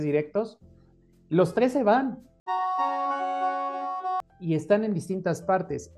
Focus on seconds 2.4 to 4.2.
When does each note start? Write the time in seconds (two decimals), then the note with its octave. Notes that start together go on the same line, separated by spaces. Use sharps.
2.47 F#4 A#5
2.78 C#4 A#5
3.09 C#4 F#5
3.41 F#4
3.72 F#4
4.03 F#4